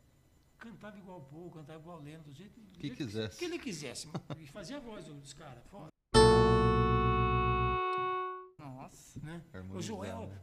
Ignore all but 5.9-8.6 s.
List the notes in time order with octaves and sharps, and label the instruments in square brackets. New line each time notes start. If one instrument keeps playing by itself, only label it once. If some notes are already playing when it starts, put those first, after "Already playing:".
[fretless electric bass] B1 A#2 [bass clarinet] F#4 [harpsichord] A4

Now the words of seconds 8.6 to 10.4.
Nossa. Né? O Joel né?